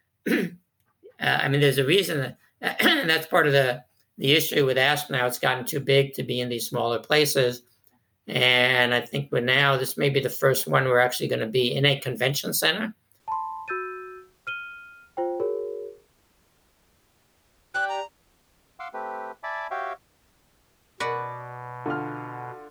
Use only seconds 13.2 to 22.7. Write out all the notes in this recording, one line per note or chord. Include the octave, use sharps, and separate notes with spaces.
A5 B5 C6
F#4 E6 G6 A6 D#7
F6 D#7 G7
F4 C5 G5
F#4 G#4 A#4 C#5
D4 G4 F#6
A#5
F5 F#5 C6 D6 E6
A3 C4 G4 B4
D5 E5 G#5 A5 B5 D6
F#4 G4 C#5 E5 F5 G5
B2 F#4 B4 D5
D3 F4 F6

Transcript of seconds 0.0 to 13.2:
uh, I mean, there's a reason that that's part of the the issue with Asp now. It's gotten too big to be in these smaller places, and I think we're now this may be the first one we're actually going to be in a convention center